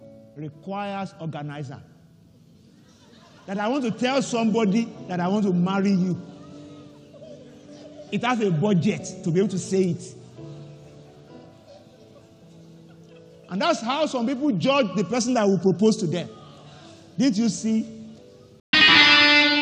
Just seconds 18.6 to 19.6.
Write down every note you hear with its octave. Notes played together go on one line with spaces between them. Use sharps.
D#4
G#4
E3
D4